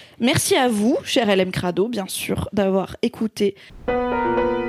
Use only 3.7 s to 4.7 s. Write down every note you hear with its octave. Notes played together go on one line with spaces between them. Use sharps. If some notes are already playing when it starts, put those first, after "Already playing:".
B3 B4
A#4
A#2
B4